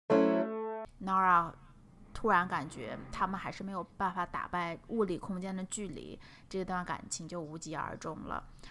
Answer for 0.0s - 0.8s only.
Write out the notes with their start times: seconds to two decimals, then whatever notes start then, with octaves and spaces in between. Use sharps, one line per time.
0.10 F#3 A3 C#4 E4 C5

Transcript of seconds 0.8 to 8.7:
Nora 突然感觉他们还是没有办法打败物理空间的距离，这段感情就无疾而终了。